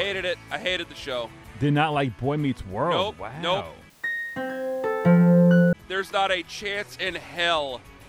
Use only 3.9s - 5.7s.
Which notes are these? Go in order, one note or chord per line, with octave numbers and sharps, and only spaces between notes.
A#6
C4
G#6
A4
F3
F#6